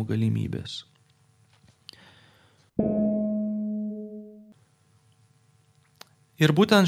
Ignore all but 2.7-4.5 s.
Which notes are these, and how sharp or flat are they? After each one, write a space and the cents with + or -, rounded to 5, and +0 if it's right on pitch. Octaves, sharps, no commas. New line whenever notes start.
G#3 +35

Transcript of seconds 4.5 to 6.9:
Ir būtent